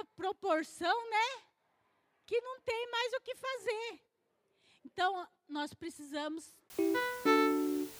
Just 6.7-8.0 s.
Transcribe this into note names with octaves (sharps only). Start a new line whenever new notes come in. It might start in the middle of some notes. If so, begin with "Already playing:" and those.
E4 G4
B4
D4 F#4 A4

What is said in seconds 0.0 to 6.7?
proporção, né? Que não tem mais o que fazer. Então, nós precisamos